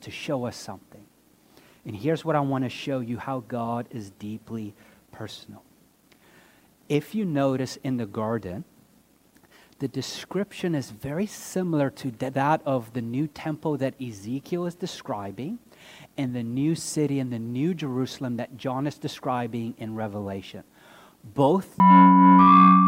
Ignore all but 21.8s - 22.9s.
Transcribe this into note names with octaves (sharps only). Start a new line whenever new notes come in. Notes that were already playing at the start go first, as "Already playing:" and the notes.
Already playing: F#3 B5
C#4
F#3
D6
F#3 C#6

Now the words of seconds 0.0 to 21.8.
to show us something. And here's what I want to show you how God is deeply personal. If you notice in the garden, the description is very similar to that of the new temple that Ezekiel is describing and the new city and the new Jerusalem that John is describing in Revelation. Both